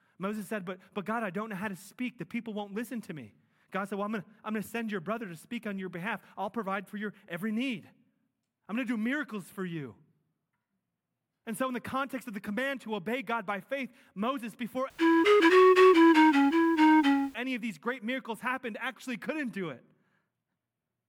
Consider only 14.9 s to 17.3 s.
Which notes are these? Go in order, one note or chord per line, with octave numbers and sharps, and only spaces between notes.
E4
G#4
E4
F#4
F#4
E4
D#4
C#4
E4
D#4
C#4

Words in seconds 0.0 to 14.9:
Moses said, But, but God, I don't know how to speak. The people won't listen to me. God said, Well, I'm going I'm going to send your brother to speak on your behalf. I'll provide for your every need. I'm going to do miracles for you. And so, in the context of the command to obey God by faith, Moses, before